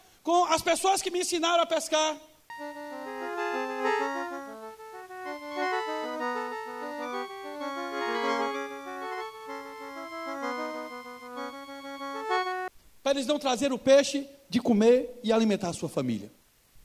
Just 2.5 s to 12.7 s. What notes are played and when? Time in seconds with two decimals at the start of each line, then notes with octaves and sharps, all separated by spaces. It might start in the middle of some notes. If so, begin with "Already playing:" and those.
Already playing: A#5
2.59 D4
2.75 D4
2.91 C4
3.06 G#4
3.21 F4
3.37 G#4 A5
3.53 C4
3.68 G#4
3.84 A4 A#5
4.00 C#4
4.15 F4
4.31 C#4
4.47 A3
4.62 A4
4.78 A4
4.93 F#4
5.09 F#4
5.25 D4 C6
5.40 D4
5.50 C#6
5.56 F#4 C6
5.72 A4 B5
5.87 D#4
6.03 B3
6.19 B3 A#5
6.35 A4
6.51 A4
6.67 B3
6.81 D4
6.98 B3 D6
7.13 G4 C#6
7.29 G4
7.44 D4
7.60 C#4 C#6
7.76 F4
7.92 G#4
8.01 A#5
8.07 A#3
8.14 B5
8.23 C#4 C6
8.39 G#4 C#6
8.54 C#4 D6
8.70 C#4
8.86 F#4
9.01 A4 C#6
9.11 C6
9.17 A4 C#6
9.33 A4
9.48 C#4 C6
9.64 A4
9.80 C#4
9.96 E4
10.11 E4
10.27 C#4
10.42 B3 C6
10.58 D#4
10.74 B3
10.90 B3
11.04 B3
11.21 B3
11.36 C#4 C#6
11.52 C#4
11.67 C#4
11.83 C#4
11.99 C#4
12.15 A4
12.30 F#4 C#6
12.46 F#4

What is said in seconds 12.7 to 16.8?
para eles não trazer o peixe de comer e alimentar a sua família.